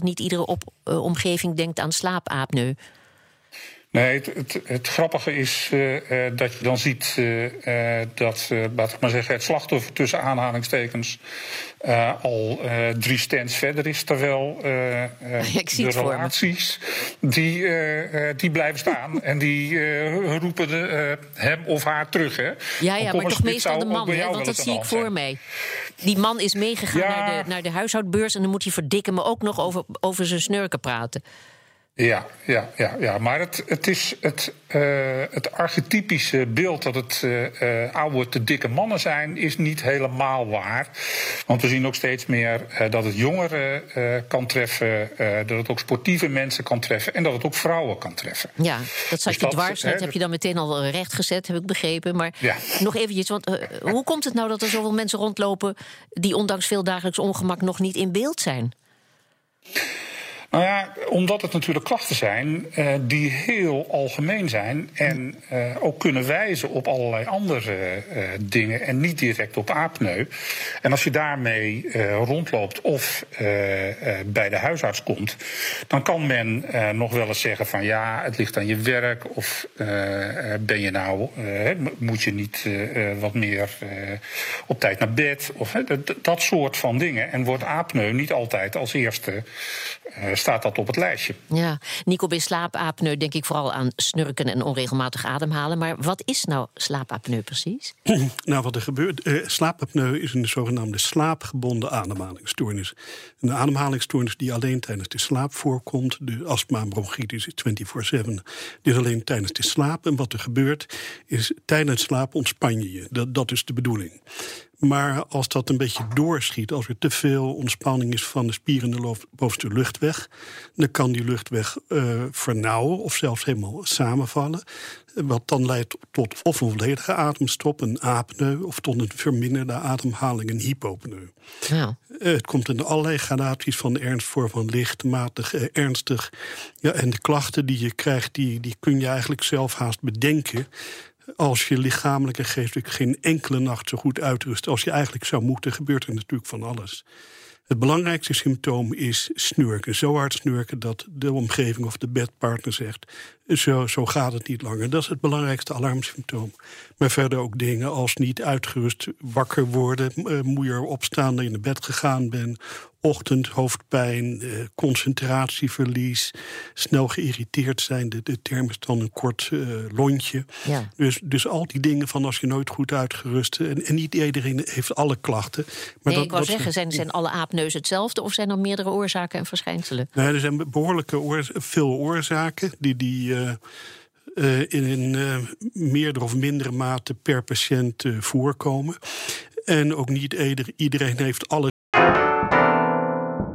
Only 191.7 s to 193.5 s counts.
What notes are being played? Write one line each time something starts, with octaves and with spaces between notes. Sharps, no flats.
E3 C4 D#4 F4 F#4 G#4
F#3 D4 A4
C3 E3 B3 D4 A4 A#4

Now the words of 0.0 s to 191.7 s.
niet iedere op, omgeving denkt aan slaapapneu. Nee, het, het, het, grappige is uh, uh, dat je dan ziet uh, dat, laat ik maar zeggen, het slachtoffer tussen aanhalingstekens al drie stands verder is. Terwijl de relaties die, die blijven staan en die roepen de, hem of haar terug. Hè. Ja, ja maar toch meestal de man, hè, want dat zie ik voor mij. Die man is meegegaan ja. naar, de, naar de huishoudbeurs en dan moet hij verdikken, maar ook nog over, over zijn snurken praten. Ja, ja, ja, ja. maar het, het is het, uh, het archetypische beeld dat het uh, oude te dikke mannen zijn, is niet helemaal waar. Want we zien ook steeds meer uh, dat het jongeren kan treffen, dat het ook sportieve mensen kan treffen en dat het ook vrouwen kan treffen. Ja, dat zat dus je dwars, dat heb je dan meteen al rechtgezet, heb ik begrepen. Maar ja. nog eventjes, want hoe komt het nou dat er zoveel mensen rondlopen die ondanks veel dagelijks ongemak nog niet in beeld zijn? Nou ja, omdat het natuurlijk klachten zijn uh, die heel algemeen zijn en uh, ook kunnen wijzen op allerlei andere uh, dingen en niet direct op apneu. En als je daarmee rondloopt of bij de huisarts komt, dan kan men nog wel eens zeggen van ja, het ligt aan je werk of ben je nou, moet je niet wat meer op tijd naar bed of dat soort van dingen. En wordt apneu niet altijd als eerste staat dat op het lijstje. Ja, Nico, bij slaapapneu denk ik vooral aan snurken en onregelmatig ademhalen. Maar wat is nou slaapapneu precies? nou, wat er gebeurt, eh, slaapapneu is een zogenaamde slaapgebonden ademhalingsstoornis. Een ademhalingsstoornis die alleen tijdens de slaap voorkomt. De astma en bronchitis is 24-7. Dit alleen tijdens de slaap. En wat er gebeurt is tijdens slaap ontspan je je. Dat, dat is de bedoeling. Maar als dat een beetje doorschiet, als er te veel ontspanning is van de spieren in de bovenste luchtweg, dan kan die luchtweg uh, vernauwen of zelfs helemaal samenvallen. Wat dan leidt tot of een volledige ademstop, een apneu, of tot een verminderde ademhaling, een hypopneu. Ja. Uh, het komt in allerlei gradaties van ernst voor, van licht, matig, uh, ernstig. Ja, en de klachten die je krijgt, die, die kun je eigenlijk zelf haast bedenken als je lichamelijk en geestelijk geen enkele nacht zo goed uitrust als je eigenlijk zou moeten, gebeurt er natuurlijk van alles. Het belangrijkste symptoom is snurken. Zo hard snurken dat de omgeving of de bedpartner zegt: zo, zo gaat het niet langer. Dat is het belangrijkste alarmsymptoom. Maar verder ook dingen als niet uitgerust wakker worden, uh, moeier opstaan dat je naar bed gegaan bent, ochtend, hoofdpijn, eh, concentratieverlies, snel geïrriteerd zijn. De, de term is dan een kort eh, lontje. Ja. Dus, dus al die dingen van als je nooit goed uitgerust... En, en niet iedereen heeft alle klachten. Maar nee, dat- ik wou zeggen, zijn, zijn alle aapneuzen hetzelfde... of zijn er meerdere oorzaken en verschijnselen? Nee, er zijn behoorlijke oor- veel oorzaken die, die eh, eh, in een eh, meerdere of mindere mate per patiënt eh, voorkomen. En ook niet ieder- iedereen heeft alle